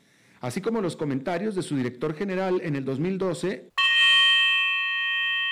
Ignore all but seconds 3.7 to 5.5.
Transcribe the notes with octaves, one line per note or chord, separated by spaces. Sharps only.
C#6 A#6 E7 G7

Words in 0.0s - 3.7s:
así como los comentarios de su director general en el 2012